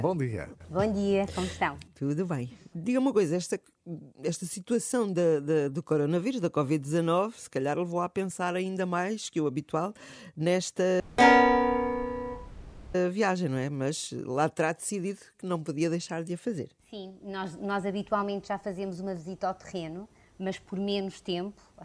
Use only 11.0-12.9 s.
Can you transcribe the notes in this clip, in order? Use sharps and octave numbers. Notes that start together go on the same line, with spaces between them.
B3 C#4 A#4